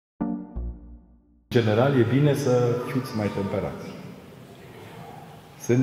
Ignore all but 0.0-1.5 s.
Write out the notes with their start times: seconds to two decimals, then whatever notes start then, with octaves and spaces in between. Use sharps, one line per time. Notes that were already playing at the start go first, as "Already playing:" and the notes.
0.21 F#3 A#3 D4
0.56 A#1